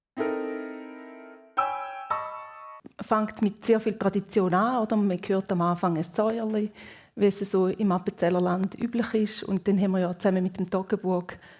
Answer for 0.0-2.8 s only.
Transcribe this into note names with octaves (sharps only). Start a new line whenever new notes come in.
C4 D#4 E4 A4 A#4
C#5 G5 G#5 B5 E6
D#5 A5 B5 C#6 E6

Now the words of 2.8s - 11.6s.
fängt mit sehr viel Tradition an. Oder? Man hört am Anfang ein Säuerli, wie es so im Appenzeller Land üblich ist. Und dann haben wir ja zusammen mit dem Toggenburg,